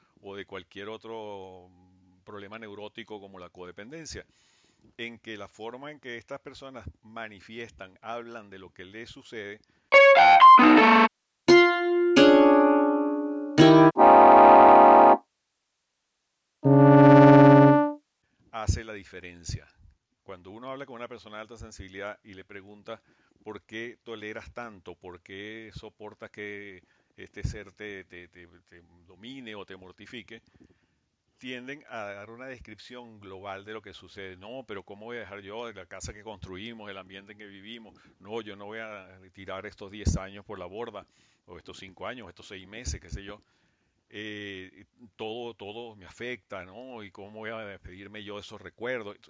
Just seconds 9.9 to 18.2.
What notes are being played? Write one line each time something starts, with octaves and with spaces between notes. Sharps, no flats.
C#5
F5 G5
C6
B3 D#4
A#3 A4
F4 C6
C#4 D4 G#4
D#3 E4 G4
A3 B3 C#4 D#4 F4 G4
C#3 D4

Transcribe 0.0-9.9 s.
o de cualquier otro problema neurótico como la codependencia? En que la forma en que estas personas manifiestan, hablan de lo que les sucede,